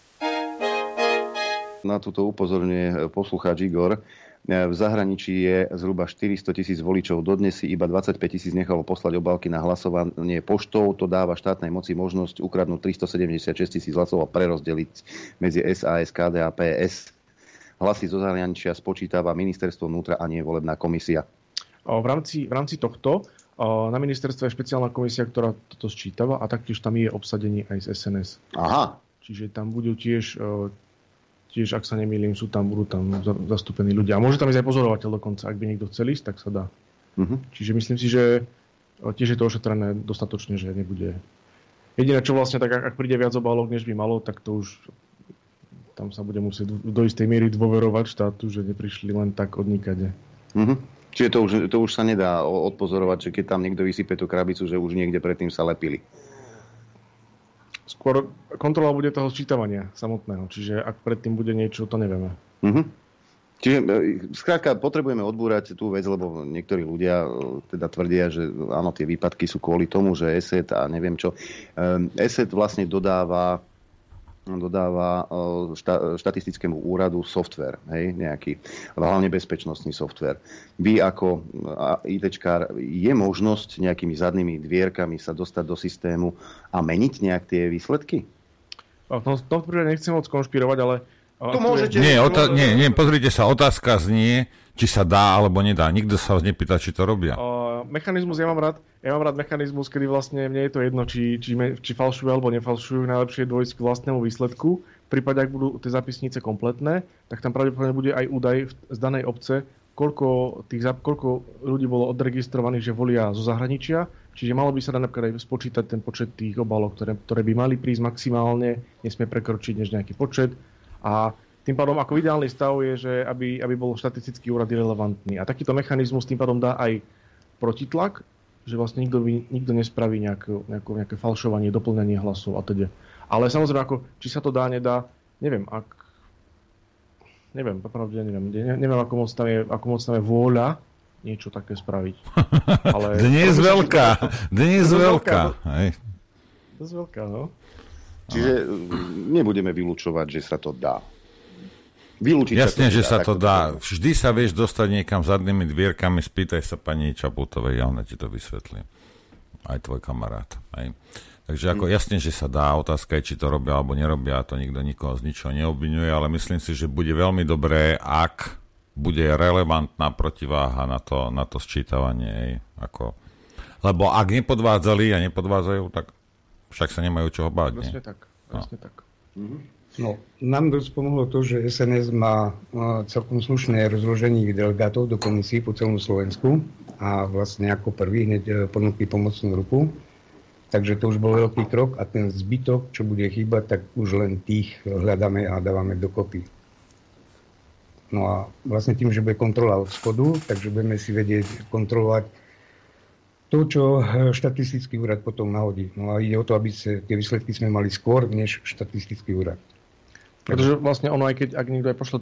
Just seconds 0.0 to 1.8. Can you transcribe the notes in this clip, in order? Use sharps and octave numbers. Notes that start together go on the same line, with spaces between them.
D#4 A#4 F5 G#5
A#3 G#4 C5 D#5 G#5
A#3 F4 G#4 D#5 G#5
G#4 D#5 G#5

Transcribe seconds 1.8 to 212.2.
na túto upozorňuje poslucháč Igor. E, v zahraničí je zhruba 400 tisíc voličov. Dodnes si iba 25 tisíc nechalo poslať obálky na hlasovanie poštou. To dáva štátnej moci možnosť ukradnúť 376 tisíc hlasov a prerozdeliť medzi SAS, KD a PS. Hlasy zo zahraničia spočítava ministerstvo vnútra a nie volebná komisia. V rámci, v rámci tohto na ministerstve je špeciálna komisia, ktorá toto sčítava a taktiež tam je obsadenie aj z SNS. Aha. Čiže tam budú tiež tiež, ak sa nemýlim, sú tam, budú tam zastúpení ľudia. A môže tam ísť aj pozorovateľ dokonca, ak by niekto chcel ísť, tak sa dá. Uh-huh. Čiže myslím si, že tiež je to ošetrené dostatočne, že nebude... Jediné, čo vlastne, tak ak príde viac obálok, než by malo, tak to už tam sa bude musieť do istej miery dôverovať štátu, že neprišli len tak od nikade. Uh-huh. Čiže to už, to už sa nedá odpozorovať, že keď tam niekto vysype tú krabicu, že už niekde predtým sa lepili. Skôr kontrola bude toho sčítavania samotného, čiže ak predtým bude niečo, to nevieme. Uh-huh. Čiže e, skrátka potrebujeme odbúrať tú vec, lebo niektorí ľudia e, teda tvrdia, že áno, tie výpadky sú kvôli tomu, že ESET a neviem čo. ESET vlastne dodáva dodáva šta, štatistickému úradu software, hej, nejaký, hlavne bezpečnostný software. Vy ako ITčkár, je možnosť nejakými zadnými dvierkami sa dostať do systému a meniť nejak tie výsledky? Tom, v tom prípade nechcem moc konšpirovať, ale To môžete... Nie, otá- nie, nie, pozrite sa, otázka znie, či sa dá alebo nedá. Nikto sa vás nepýta, či to robia. Uh, mechanizmus, ja mám rád, ja mám rád mechanizmus, kedy vlastne mne je to jedno, či, či, me, či falšujú alebo nefalšujú, najlepšie je dôjsť k vlastnému výsledku. V prípade, ak budú tie zapisnice kompletné, tak tam pravdepodobne bude aj údaj z danej obce, koľko, tých, koľko ľudí bolo odregistrovaných, že volia zo zahraničia. Čiže malo by sa dať napríklad aj spočítať ten počet tých obalov, ktoré, ktoré by mali prísť maximálne, nesmie prekročiť než nejaký počet. A tým pádom ako ideálny stav je, že aby, aby bol štatistický úrad relevantný. A takýto mechanizmus tým pádom dá aj protitlak, že vlastne nikto, nikto nespraví nejaké, nejaké, nejaké falšovanie, doplňanie hlasov a teda. Ale samozrejme, ako, či sa to dá, nedá, neviem, ak neviem, popravde neviem, ne, neviem ako moc, tam je, ako moc tam je vôľa niečo také spraviť. Ale Dnes veľká, dnes veľká. Dnes veľká, no. Čiže nebudeme vylúčovať, že sa to dá. Vylúčiť Jasne, sa to že sa to dá. Vždy sa vieš dostať niekam zadnými dvierkami, spýtaj sa pani Čaputovej, ja ona ti to vysvetlí. Aj tvoj kamarát. Aj. Takže ako jasne, že sa dá, otázka je, či to robia alebo nerobia, to nikto nikoho z ničoho neobvinuje, ale myslím si, že bude veľmi dobré, ak bude relevantná protiváha na to, na to sčítavanie. Ako, lebo ak nepodvádzali a nepodvádzajú, tak však sa nemajú čoho báť. Presne tak, presne no. tak. Mhm. No, nám dosť pomohlo to, že SNS má uh, celkom slušné rozložení delegátov do komisí po celom Slovensku a vlastne ako prvý hneď uh, ponúkli pomocnú ruku. Takže to už bol veľký krok a ten zbytok, čo bude chýbať, tak už len tých hľadáme a dávame dokopy. No a vlastne tým, že bude kontrola od spodu, takže budeme si vedieť kontrolovať to, čo štatistický úrad potom nahodí. No a ide o to, aby sa tie výsledky sme mali skôr, než štatistický úrad. Pretože vlastne ono, aj keď ak niekto aj pošle